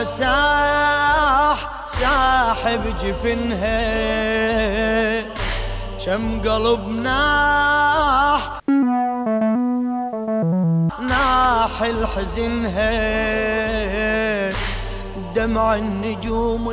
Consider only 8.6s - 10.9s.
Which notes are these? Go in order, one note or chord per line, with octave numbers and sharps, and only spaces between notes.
C#4
B3
A3
A3
B3
A3
A3
E3
F#3
E3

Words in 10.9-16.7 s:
ناح الحزنها. دمع النجوم